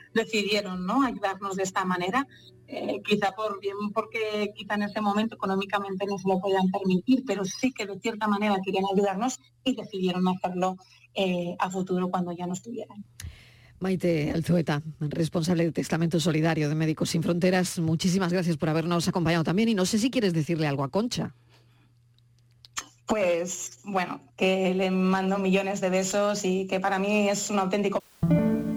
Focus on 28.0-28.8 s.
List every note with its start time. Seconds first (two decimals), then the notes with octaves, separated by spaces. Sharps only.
28.23 E3
28.31 D4
28.38 A3